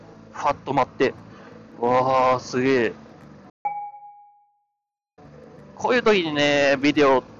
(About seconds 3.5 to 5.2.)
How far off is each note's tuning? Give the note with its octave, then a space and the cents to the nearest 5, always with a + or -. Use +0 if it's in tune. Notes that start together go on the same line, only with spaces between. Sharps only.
G#5 -15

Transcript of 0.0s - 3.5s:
ファッと待って、わー、すげえ。